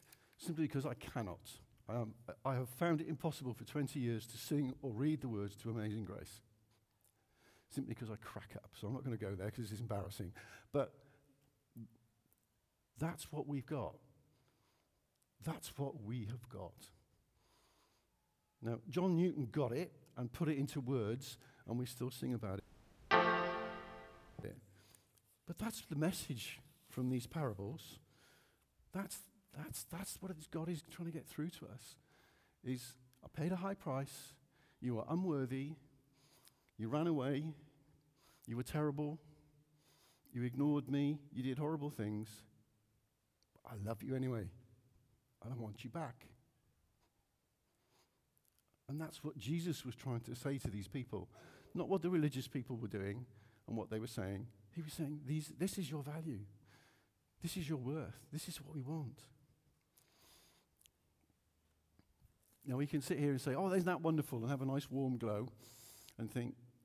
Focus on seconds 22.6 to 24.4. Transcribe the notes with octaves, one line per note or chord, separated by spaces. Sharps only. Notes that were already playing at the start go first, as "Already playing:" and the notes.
F3 A3 G4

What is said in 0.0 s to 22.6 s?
simply because I cannot. Um, I have found it impossible for 20 years to sing or read the words to Amazing Grace, simply because I crack up. So I'm not going to go there because it's embarrassing. But that's what we've got. That's what we have got. Now, John Newton got it and put it into words, and we still sing about